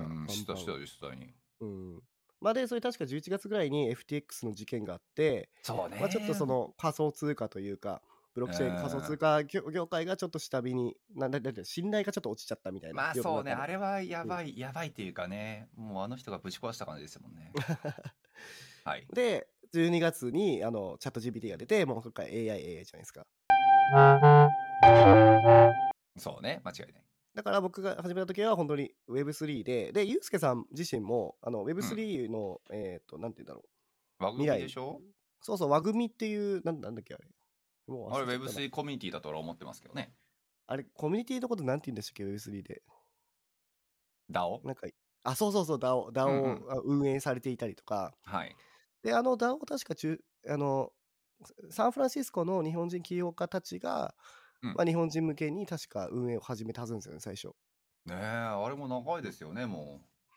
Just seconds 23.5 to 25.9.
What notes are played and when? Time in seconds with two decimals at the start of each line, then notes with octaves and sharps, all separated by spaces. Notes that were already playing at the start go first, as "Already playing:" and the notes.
Already playing: G5
23.91 C#3
24.22 D3
24.83 A#2 G5
25.05 G2
25.13 A2
25.44 A#2